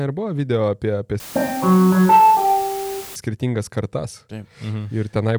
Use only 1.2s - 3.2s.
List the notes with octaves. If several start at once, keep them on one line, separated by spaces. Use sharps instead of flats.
C4
F#3
F#3
A4
G4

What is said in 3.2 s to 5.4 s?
skirtingas kartas. Taip. Mhm. Ir tenai